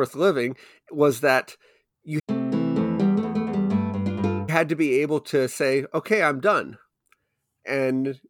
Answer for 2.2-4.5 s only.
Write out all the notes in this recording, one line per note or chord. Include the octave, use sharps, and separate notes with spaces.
C3 A3
E3 A3
F2 A3
E2 G3
A3
E2
A3
E2
G3
G2 A3
G2
D4 F4
G2
F4 A4